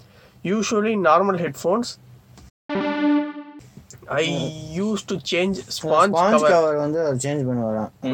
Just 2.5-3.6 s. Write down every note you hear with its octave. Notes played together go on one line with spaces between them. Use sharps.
D4
G3
D4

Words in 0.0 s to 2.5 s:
Usually normal headphones,